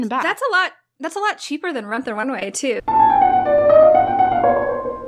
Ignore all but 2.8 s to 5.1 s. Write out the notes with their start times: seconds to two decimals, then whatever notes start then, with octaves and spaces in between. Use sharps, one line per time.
2.88 A5
2.99 G#5
3.10 G5
3.21 F#5
3.33 F#5
3.45 D5
3.58 D5
3.69 D#5
3.82 F5
3.95 F#5
4.07 G5
4.19 F#5
4.32 F5
4.43 C#5
4.56 C#5
4.69 C5
4.85 C5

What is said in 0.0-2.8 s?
them back. That's a lot. That's a lot cheaper than Rent the Runway too,